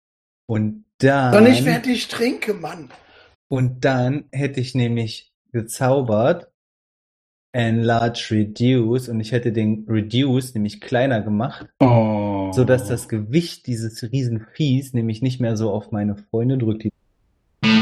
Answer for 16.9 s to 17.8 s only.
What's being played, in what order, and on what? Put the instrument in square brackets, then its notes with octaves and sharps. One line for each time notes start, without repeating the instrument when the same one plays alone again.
[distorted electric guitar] A2